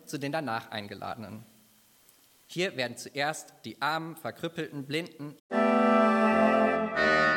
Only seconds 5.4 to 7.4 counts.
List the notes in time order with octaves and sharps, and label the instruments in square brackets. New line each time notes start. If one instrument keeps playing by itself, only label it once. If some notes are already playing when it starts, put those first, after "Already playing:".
[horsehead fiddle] A3 E5 [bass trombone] B3 [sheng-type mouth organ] G4 D5
[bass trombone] F2
[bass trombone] D#2 [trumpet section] G3 F#4 [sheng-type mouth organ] D#5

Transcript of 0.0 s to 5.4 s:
zu den danach Eingeladenen. Hier werden zuerst die Armen, Verkrüppelten, Blinden